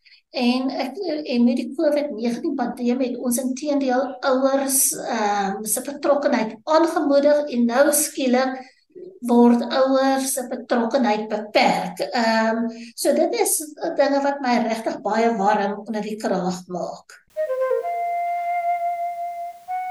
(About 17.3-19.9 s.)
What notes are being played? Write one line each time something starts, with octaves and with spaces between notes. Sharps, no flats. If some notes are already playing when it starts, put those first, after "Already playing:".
D#5
C5
C5
A#4
F5
F#5